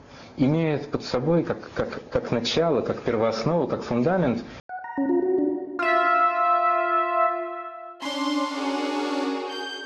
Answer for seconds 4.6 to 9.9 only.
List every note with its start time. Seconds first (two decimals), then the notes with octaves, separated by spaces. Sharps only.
4.69 F#5
4.84 A#5
4.98 C#4
5.09 F4
5.22 F#4
5.38 D4
5.79 F4 E5
8.02 C#4 D4 C6
8.54 F#4 G#4 A#4
9.49 G6